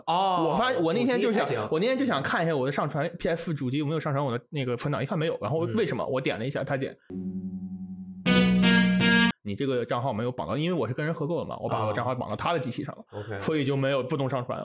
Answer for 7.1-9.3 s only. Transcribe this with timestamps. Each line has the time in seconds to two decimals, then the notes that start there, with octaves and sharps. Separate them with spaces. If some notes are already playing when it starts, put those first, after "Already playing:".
Already playing: G2 F#3 C#4 F#4
8.27 B1 B2 F#3 B3
8.63 A#3
9.01 A#3